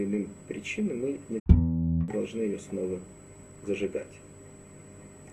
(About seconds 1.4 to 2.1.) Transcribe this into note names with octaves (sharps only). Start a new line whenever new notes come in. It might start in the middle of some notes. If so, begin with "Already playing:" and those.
E2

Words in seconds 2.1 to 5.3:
должны ее снова зажигать.